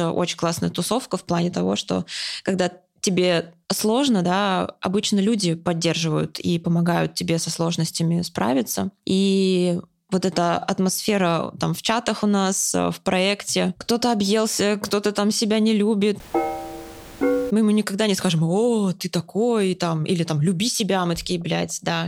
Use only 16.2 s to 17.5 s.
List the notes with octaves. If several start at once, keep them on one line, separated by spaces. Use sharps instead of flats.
E4 A#4 C#5 D#5 G5
C#4 G4 B4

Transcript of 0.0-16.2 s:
очень классная тусовка в плане того, что когда тебе сложно, да, обычно люди поддерживают и помогают тебе со сложностями справиться. И вот эта атмосфера там в чатах у нас, э, в проекте. Кто-то объелся, кто-то там себя не любит.